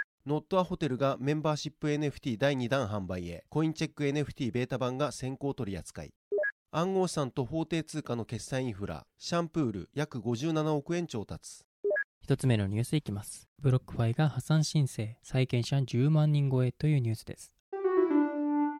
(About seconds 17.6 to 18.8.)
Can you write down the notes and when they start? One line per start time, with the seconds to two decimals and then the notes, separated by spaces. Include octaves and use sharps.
17.73 G4
17.84 F#4
17.97 E4
18.10 D4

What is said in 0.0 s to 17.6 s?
ノットアホテルがメンバーシップ NFT 第2弾販売へ。コインチェック NFT ベータ版が先行取り扱い。暗号資産と法定通貨の決済インフラ、シャンプール約57億円調達。一つ目のニュースいきます。ブロックファイが破産申請、債権者10万人超えというニュースです。